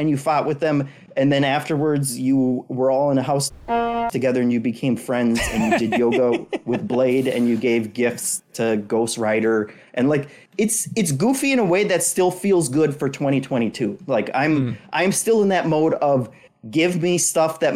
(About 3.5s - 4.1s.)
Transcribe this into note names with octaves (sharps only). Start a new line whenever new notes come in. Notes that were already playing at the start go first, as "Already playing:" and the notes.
A#3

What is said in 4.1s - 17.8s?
together and you became friends and you did yoga with blade and you gave gifts to ghost rider? And like it's it's goofy in a way that still feels good for 2022 like i'm hmm. i'm still in that mode of give me stuff that